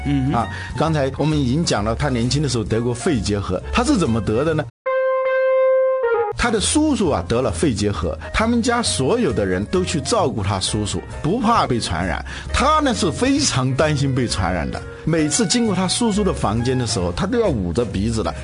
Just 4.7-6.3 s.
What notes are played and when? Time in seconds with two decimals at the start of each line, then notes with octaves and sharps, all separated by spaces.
4.86 C5
5.25 C5
6.03 A#4
6.14 G#4